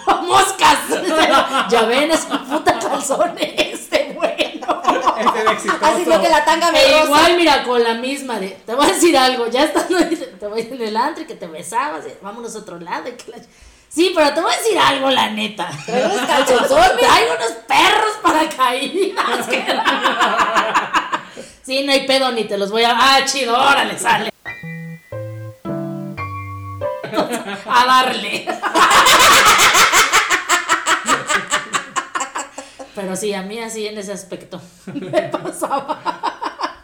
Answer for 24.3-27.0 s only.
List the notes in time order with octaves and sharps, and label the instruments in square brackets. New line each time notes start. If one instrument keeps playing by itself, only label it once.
[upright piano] A#6 B6 D7
[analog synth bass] E3
[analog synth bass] A2 [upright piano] C5
[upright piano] D3 E4 [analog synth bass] G3
[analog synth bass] G2 [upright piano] C#6 C7 D7
[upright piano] C5 D5 B5